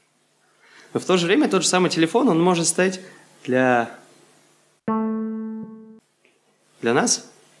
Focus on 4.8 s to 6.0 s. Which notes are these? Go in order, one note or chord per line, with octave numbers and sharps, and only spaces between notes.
A3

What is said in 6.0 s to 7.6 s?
для нас